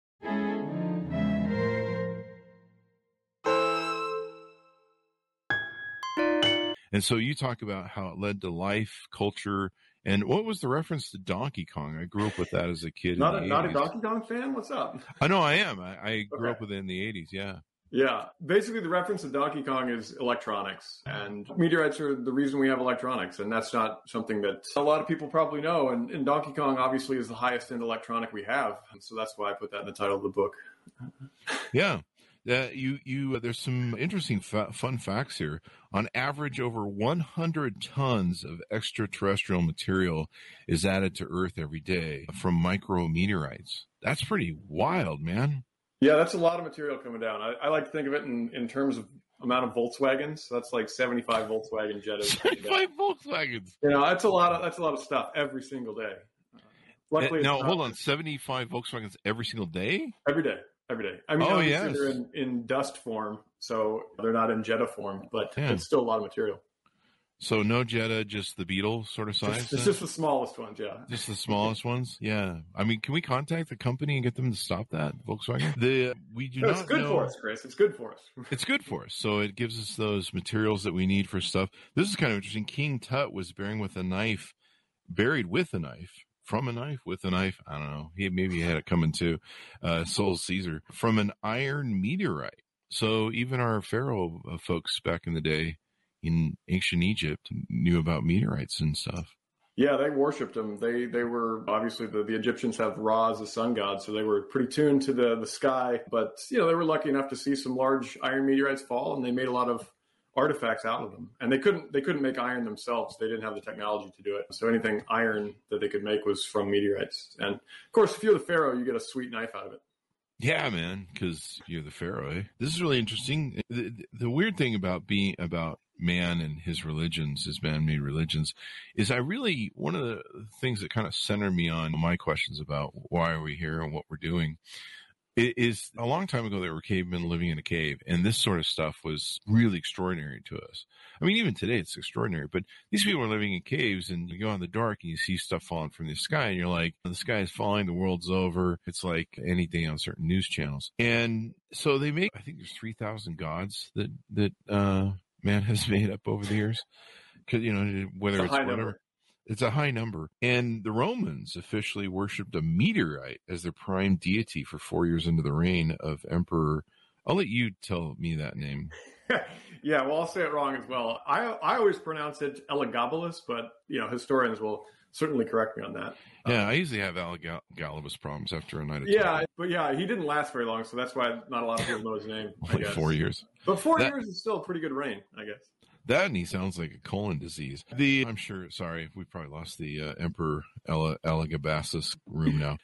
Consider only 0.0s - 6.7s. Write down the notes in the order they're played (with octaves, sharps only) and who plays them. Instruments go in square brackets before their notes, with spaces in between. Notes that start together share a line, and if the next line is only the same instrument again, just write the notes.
[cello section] G#3 B3 C#4 E4 G#4 A4
D3 F3 D#4
E2 C#3 F3 G#3 E5
A2 F3 A#4 C5
[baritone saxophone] E3 [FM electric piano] A4 [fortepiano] C5 [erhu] E6
[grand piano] G#6
[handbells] C6
D#4 F4 D5
[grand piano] C#7 F#7